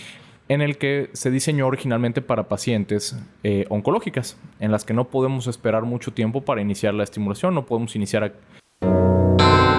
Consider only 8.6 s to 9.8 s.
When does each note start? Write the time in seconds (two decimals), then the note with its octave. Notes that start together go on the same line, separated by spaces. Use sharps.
8.82 B1 F#2
9.39 D3 C4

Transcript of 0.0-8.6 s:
en el que se diseñó originalmente para pacientes eh, oncológicas, en las que no podemos esperar mucho tiempo para iniciar la estimulación, no podemos iniciar